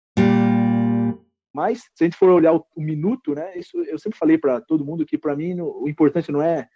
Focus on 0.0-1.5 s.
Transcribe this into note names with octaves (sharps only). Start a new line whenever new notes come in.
A#2 G3 A#3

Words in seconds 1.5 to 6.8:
Mas se a gente for olhar o, o minuto, né? Isso eu sempre falei para todo mundo que para mim no, o importante não é